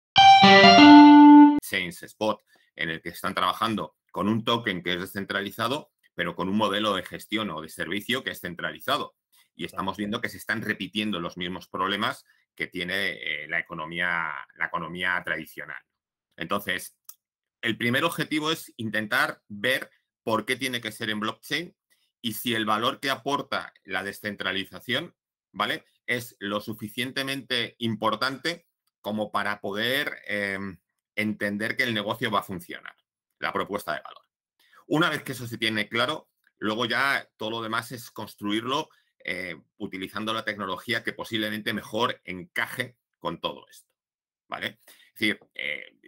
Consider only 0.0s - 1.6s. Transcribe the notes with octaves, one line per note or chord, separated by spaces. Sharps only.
G5
G3
F5
D4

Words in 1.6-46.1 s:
spot en el que están trabajando con un token que es descentralizado, pero con un modelo de gestión o de servicio que es centralizado y estamos viendo que se están repitiendo los mismos problemas que tiene eh, la, economía, la economía tradicional. Entonces, el primer objetivo es intentar ver por qué tiene que ser en blockchain y si el valor que aporta la descentralización, ¿vale? Es lo suficientemente importante como para poder em, entender que el negocio va a funcionar, la propuesta de valor. Una vez que eso se tiene claro, luego ya todo lo demás es construirlo eh, utilizando la tecnología que posiblemente mejor encaje con todo esto. ¿Vale? Es decir, eh,